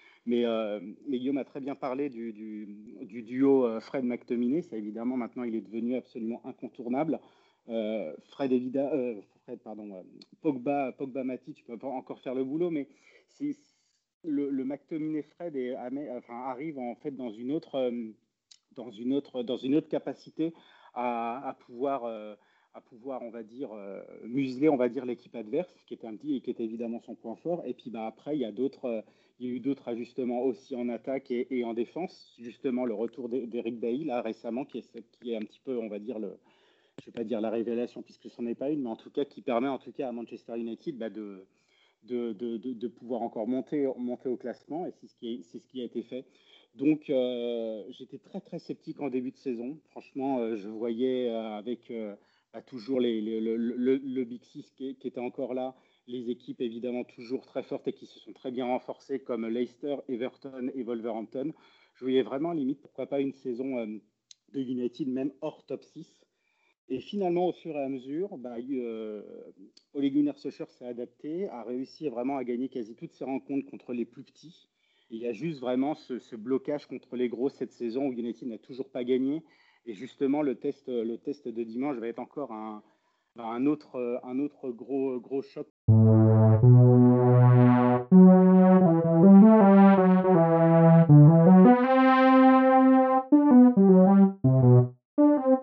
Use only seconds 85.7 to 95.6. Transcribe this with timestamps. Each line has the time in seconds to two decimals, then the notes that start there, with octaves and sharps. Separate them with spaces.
85.88 A2
86.63 B2
88.12 F#3
88.81 F#3
88.86 E3
89.04 E3
89.23 G3
89.42 A3
89.61 G3
89.97 F#3
90.24 F#3
90.35 E3
91.09 D3
91.28 E3
91.46 F#3
91.65 B3
91.84 C4
93.32 D4
93.51 B3
93.77 G3
93.89 F#3
94.07 G3
94.44 C3
94.62 B2
95.18 D4
95.37 C4